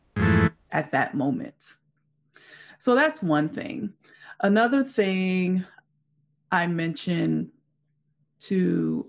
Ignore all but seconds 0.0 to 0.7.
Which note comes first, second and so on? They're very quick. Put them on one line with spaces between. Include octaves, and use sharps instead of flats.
G#2 F2 A3 E3